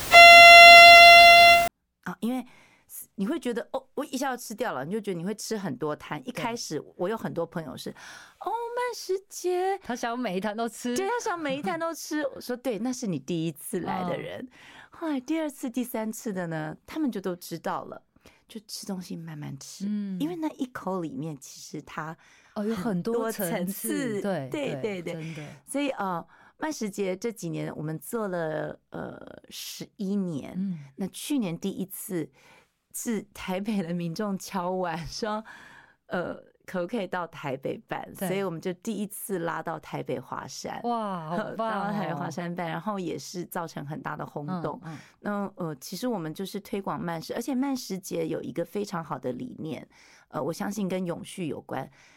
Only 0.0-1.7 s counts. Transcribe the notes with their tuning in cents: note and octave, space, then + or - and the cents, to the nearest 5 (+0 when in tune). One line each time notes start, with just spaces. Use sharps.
F5 -30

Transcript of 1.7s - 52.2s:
啊，因为你会觉得哦，我一下要吃掉了，你就觉得你会吃很多摊。一开始我有很多朋友是哦，慢食节，他想每一摊都吃，对，他想每一摊都吃。我说对，那是你第一次来的人，后来第二次、第三次的呢，他们就都知道了，就吃东西慢慢吃，嗯，因为那一口里面其实它哦有很多层次，对对对对，所以啊。慢食节这几年我们做了呃十一年，嗯，那去年第一次是台北的民众敲碗说，呃，可不可以到台北办？所以我们就第一次拉到台北华山，哇，好 棒哦，到台北华山办，然后也是造成很大的轰动。嗯，那呃，其实我们就是推广慢食，而且慢食节有一个非常好的理念，呃，我相信跟永续有关。